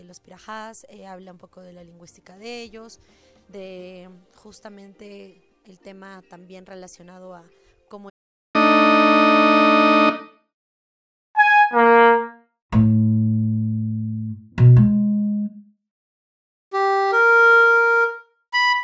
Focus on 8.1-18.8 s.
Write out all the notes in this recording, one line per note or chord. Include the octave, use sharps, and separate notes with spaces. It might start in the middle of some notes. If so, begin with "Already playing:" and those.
A3 D4 D#4 D#5
G#5
A#3
A2
B2
G#3
G4
A#4
B5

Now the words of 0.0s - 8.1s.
los pirajás, eh, habla un poco de la lingüística de ellos, de justamente el tema también relacionado a cómo